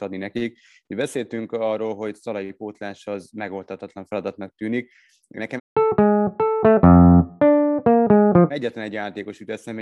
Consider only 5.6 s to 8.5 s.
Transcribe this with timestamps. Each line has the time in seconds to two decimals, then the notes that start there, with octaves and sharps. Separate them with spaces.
5.77 A4
5.98 G#3
6.40 A4
6.65 A3
6.83 F2
7.41 D4
7.86 A#3
8.10 G#3
8.35 F3